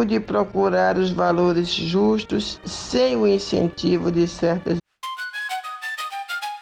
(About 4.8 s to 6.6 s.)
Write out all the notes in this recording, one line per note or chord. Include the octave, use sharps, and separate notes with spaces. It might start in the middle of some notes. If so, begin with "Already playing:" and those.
C6
F#6
G#6
F#5
D#6
A6
D#6
G5
F6
G#5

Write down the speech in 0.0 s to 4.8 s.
de procurar os valores justos sem o incentivo de certas